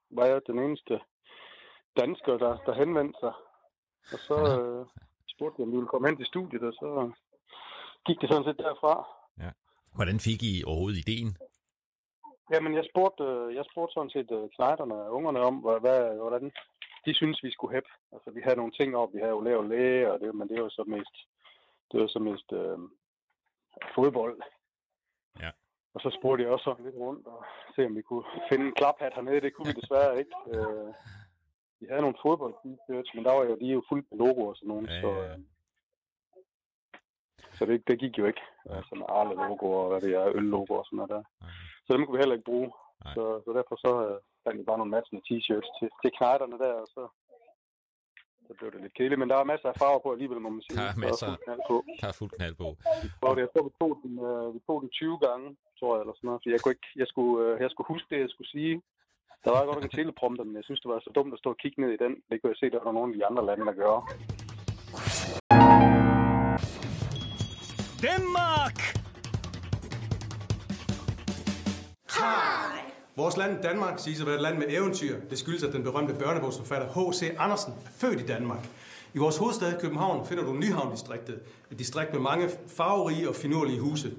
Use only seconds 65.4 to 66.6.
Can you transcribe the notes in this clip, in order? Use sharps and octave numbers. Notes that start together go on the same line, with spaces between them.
C2 A#2 G#5
A#5
G#5
G5